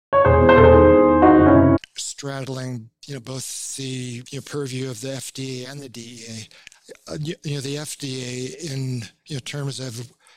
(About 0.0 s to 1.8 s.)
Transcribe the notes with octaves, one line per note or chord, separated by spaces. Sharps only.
C#5
E1 G#4 C5
E2
C5
E1 A4
G#4 C5
D#3
E2
D#3
D#3 D#4 F#4
F#1
C#4 E4
C3